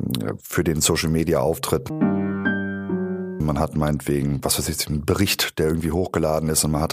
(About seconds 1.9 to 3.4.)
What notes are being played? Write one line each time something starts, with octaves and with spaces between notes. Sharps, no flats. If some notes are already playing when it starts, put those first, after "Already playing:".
Already playing: D#3
G2
G2 G6
F#3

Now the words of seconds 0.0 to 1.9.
für den Social Media Auftritt.